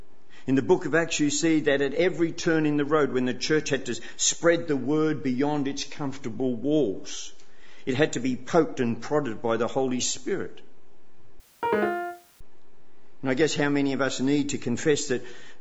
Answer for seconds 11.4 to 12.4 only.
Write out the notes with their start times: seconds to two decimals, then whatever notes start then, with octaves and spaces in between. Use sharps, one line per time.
11.63 A#4
11.72 G#3
11.82 F4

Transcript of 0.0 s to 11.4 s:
In the book of Acts, you see that at every turn in the road, when the church had to spread the word beyond its comfortable walls, it had to be poked and prodded by the Holy Spirit.